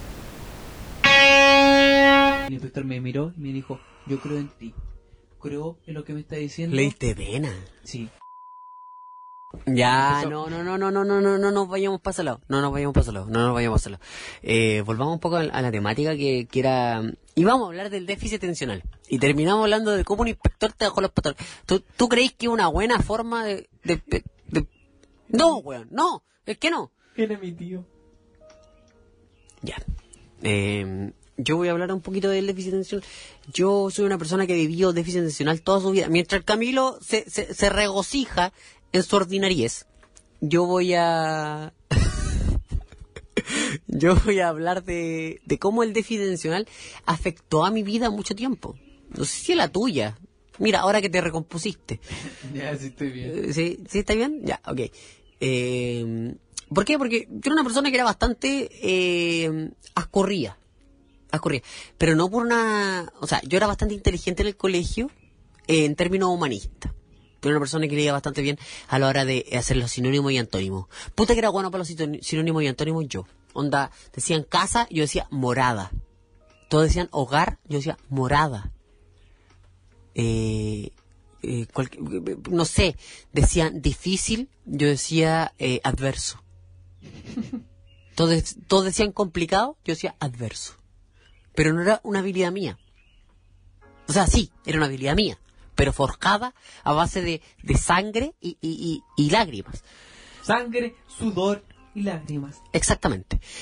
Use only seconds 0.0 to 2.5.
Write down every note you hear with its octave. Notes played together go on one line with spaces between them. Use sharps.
C#4